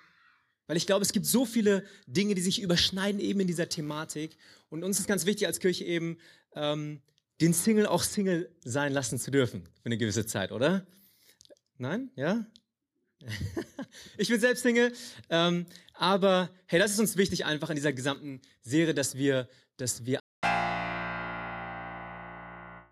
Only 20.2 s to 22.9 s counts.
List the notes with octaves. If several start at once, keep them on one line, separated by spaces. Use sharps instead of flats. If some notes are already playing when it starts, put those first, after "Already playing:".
A#1 F5 G5 G#5 E7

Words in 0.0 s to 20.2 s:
Weil ich glaube, es gibt so viele Dinge, die sich überschneiden eben in dieser Thematik. Und uns ist ganz wichtig als Kirche eben, ähm, den Single auch Single sein lassen zu dürfen für eine gewisse Zeit, oder? Nein? Ja? ich bin selbst Single, ähm, aber hey, das ist uns wichtig einfach in dieser gesamten Serie, dass wir dass wir